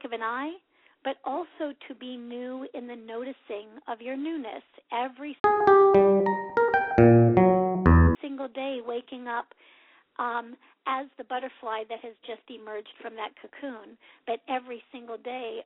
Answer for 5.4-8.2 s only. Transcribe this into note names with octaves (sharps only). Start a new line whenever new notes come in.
G#4
G4
G3
A#5
A#4
G5
A#2
F#3
E2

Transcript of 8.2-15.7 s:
single day, waking up um, as the butterfly that has just emerged from that cocoon, but every single day